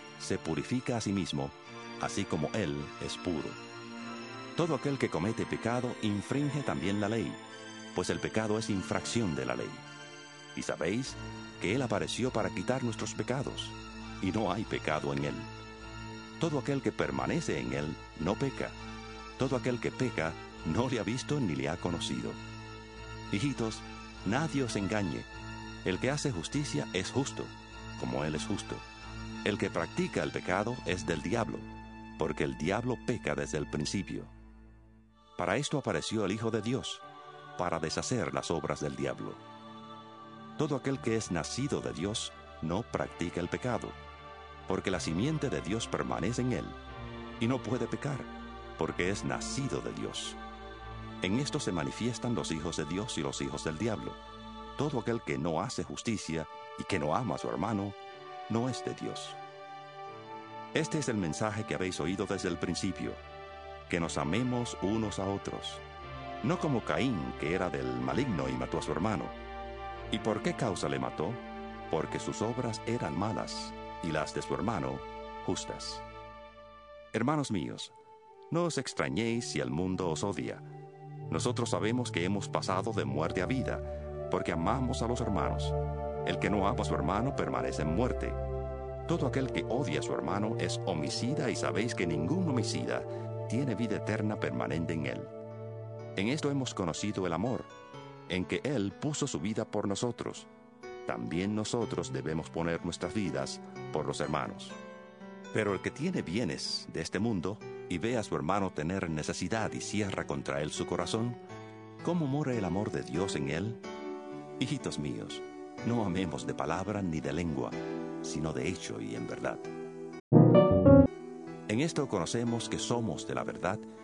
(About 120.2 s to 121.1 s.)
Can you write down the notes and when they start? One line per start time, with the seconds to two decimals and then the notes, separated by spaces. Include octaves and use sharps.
120.32 B2 D#3 F3 F#3 A#3 B3
120.54 F#3 D5
120.71 F#2
120.85 E2 A#2 D#3 C4 C#4 C#5